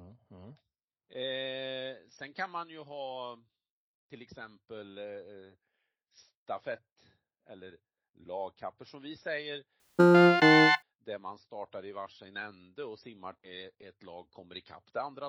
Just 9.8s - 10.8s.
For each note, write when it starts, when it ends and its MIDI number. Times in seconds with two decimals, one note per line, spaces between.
9.99 10.30 53
10.14 10.40 65
10.42 10.65 51
10.42 10.75 78
10.42 10.75 81
10.42 10.75 84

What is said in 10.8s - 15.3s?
där man startar i varsin ände och simmar till ett lag kommer ikapp det andra